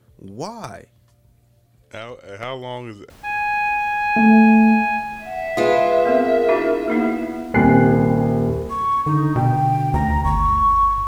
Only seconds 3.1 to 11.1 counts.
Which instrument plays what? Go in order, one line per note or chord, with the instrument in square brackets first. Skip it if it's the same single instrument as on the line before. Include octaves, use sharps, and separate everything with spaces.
[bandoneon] G#5
[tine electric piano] A3
[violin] E5 [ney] F#5
[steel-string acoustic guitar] G#3 F4 [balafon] G#4 [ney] B4
[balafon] B3 C4 [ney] A#4
[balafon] D4 E4 F#4
[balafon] A#3 D#4 E4 [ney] B3
[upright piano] D#1 C2 G5 G#5 F#6 C7
[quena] C#6
[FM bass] D3 [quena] D#4
[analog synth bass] B2 [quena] G5
[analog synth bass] D2 [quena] A#5
[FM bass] G1 [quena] C#6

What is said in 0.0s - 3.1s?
Why? How how long is it?